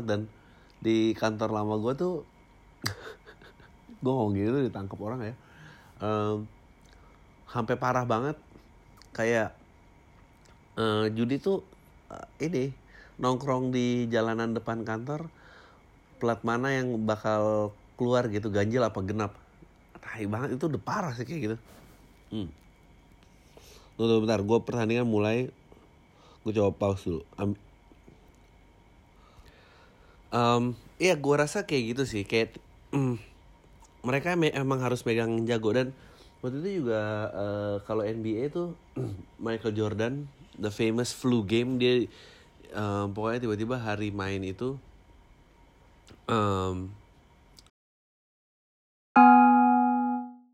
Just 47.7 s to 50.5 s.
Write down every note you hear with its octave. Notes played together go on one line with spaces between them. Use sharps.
B3 F#5 G#5 D#6 F6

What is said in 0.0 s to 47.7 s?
dan di kantor lama gue tuh gue ngomong gitu ditangkap orang ya. Em, sampai parah banget. Kayak eh, judi tuh eh, ini nongkrong di jalanan depan kantor plat mana yang bakal keluar gitu ganjil apa genap. Tai banget itu udah parah sih kayak gitu. Hmm. Tunggu bentar. Gue pertandingan mulai gue coba pause dulu. Am- Em, Iya gue rasa kayak gitu sih. Kayak mm, mereka me- emang harus megang jago. Dan waktu itu juga eh, kalau NBA tuh Michael Jordan the famous flu game dia em, pokoknya tiba-tiba hari main itu em,